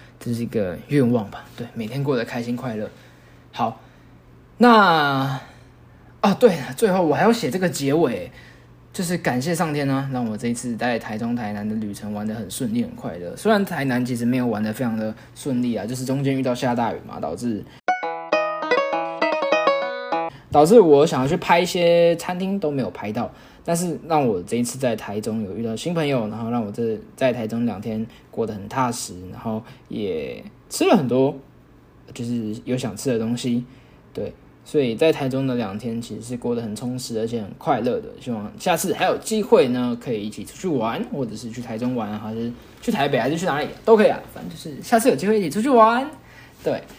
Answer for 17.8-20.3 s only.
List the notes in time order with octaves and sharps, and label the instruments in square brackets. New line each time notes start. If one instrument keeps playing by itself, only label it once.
[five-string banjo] F#5
E3
E3 D#5
D#4
B4
C#5
E3
D#4 E5
D#5
C#5
E3 D#5
C#5
B3
E3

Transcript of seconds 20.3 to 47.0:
导致我想要去拍一些餐厅都没有拍到。但是让我这一次在台中有遇到新朋友，然后让我这在台中两天过得很踏实，然后也吃了很多，就是有想吃的东西，对。所以在台中的两天其实是过得很充实，而且很快乐的。希望下次还有机会呢，可以一起出去玩，或者是去台中玩，还是去台北，还是去哪里都可以啊。反正就是下次有机会一起出去玩。对，